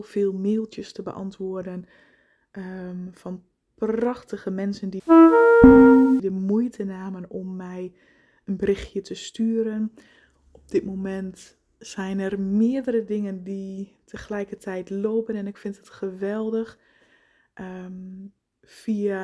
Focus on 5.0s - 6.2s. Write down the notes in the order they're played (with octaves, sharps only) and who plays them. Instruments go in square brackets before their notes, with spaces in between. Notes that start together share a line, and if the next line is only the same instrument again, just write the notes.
[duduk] E4
A#4
[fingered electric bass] C4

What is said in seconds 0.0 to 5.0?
veel mailtjes te beantwoorden um, van prachtige mensen die